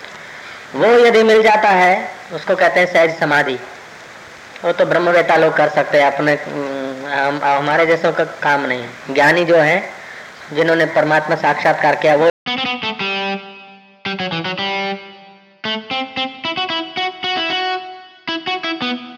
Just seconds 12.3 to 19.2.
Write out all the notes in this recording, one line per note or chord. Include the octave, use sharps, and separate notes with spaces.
B3
C4
B3
A3
G3
G3
F#3
E3
F#3
G3
A3
C4
C4
E4
F#4
E4
F#4
F#4
E4
F#4
E4
F#4
E4
B3